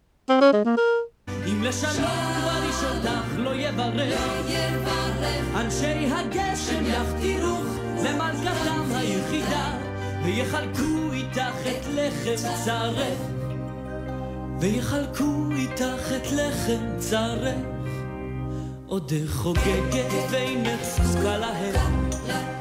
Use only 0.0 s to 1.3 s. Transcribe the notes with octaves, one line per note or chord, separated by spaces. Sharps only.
C4
C#4
G#3
A#3
A#4